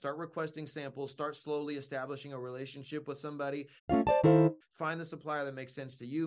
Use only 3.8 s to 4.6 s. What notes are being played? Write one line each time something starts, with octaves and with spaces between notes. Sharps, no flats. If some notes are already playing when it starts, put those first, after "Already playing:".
A3 C#4 F4 F5
C5 D5 A5
D#3 E4 A4 C5 F5